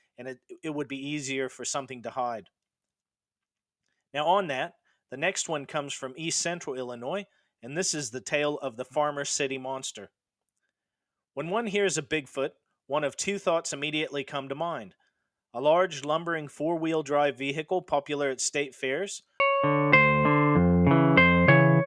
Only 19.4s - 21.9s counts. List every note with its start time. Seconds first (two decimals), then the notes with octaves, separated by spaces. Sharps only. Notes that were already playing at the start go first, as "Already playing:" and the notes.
Already playing: C#5
19.64 D3
19.93 D2 C5
20.25 D3
20.56 F2
20.87 C#3 E3
21.17 F2 C5
21.48 C#3 E3 C#5